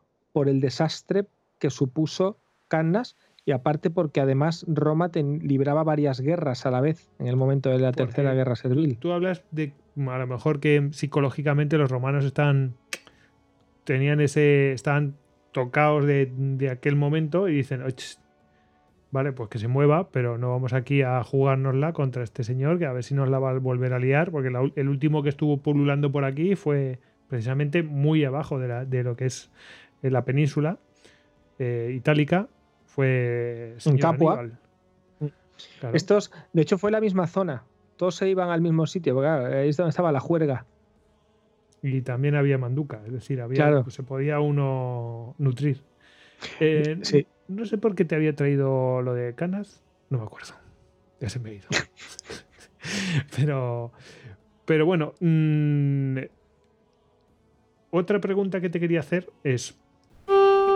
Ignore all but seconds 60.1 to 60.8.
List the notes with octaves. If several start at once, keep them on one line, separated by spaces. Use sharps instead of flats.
G4